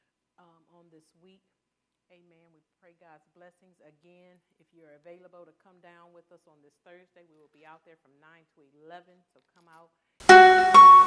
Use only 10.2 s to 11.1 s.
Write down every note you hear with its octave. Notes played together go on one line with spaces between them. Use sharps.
F#4
C#6